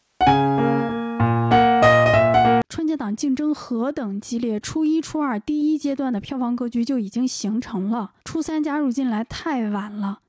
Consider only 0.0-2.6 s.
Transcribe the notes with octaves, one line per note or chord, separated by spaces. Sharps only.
F#5
C#3 G#5
A#3
A#3
A#2
A#3 F#5
A#2 D#5
D#5
A#2 E5
F#5
A#3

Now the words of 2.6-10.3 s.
春节档竞争何等激烈，初一、初二第一阶段的票房格局就已经形成了，初三加入进来太晚了。